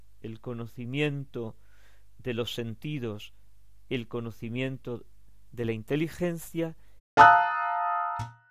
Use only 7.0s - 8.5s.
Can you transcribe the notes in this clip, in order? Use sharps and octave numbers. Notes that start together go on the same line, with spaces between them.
F5 A5 A#5 D#6 E6 F#6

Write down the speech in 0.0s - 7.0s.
el conocimiento de los sentidos, el conocimiento de la inteligencia